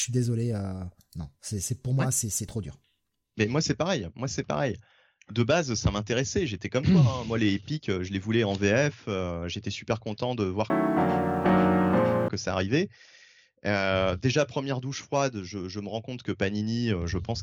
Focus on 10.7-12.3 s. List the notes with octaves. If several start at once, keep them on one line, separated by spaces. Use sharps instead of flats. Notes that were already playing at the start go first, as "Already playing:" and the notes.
Already playing: D#3 F#3 A3 C#4 E4
F2 D3 F#3 A#3
F#2 D#3 F#3 A#3 D4
A#2 F3 G#3 C4